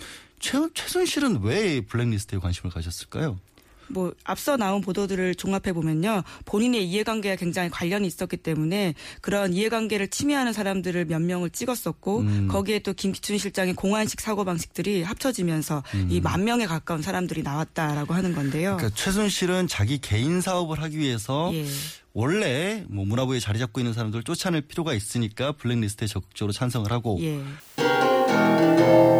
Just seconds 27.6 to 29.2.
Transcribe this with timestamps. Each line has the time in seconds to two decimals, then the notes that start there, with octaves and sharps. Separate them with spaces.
27.78 C#4 G4 G#4 A#4 B4
28.01 C4 F#4 G5
28.28 B2 E3 G#3 G4 A#4 C#5
28.58 E3 D4
28.77 D#2 B2 E3 G4 A4 C5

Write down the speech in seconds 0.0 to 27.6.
최, 최순실은 왜 블랙리스트에 관심을 가졌을까요? 뭐 앞서 나온 보도들을 종합해 보면요. 본인의 이해관계가 굉장히 관련이 있었기 때문에 그런 이해관계를 침해하는 사람들을 몇 명을 찍었었고 음. 거기에 또 김기춘 실장의 공안식 사고 방식들이 합쳐지면서 이만 명에 가까운 사람들이 나왔다라고 하는 건데요. 음. 그러니까 최순실은 자기 개인 사업을 하기 위해서 예. 원래 뭐 문화부에 자리 잡고 있는 사람들을 쫓아낼 필요가 있으니까 블랙리스트에 적극적으로 찬성을 하고 예.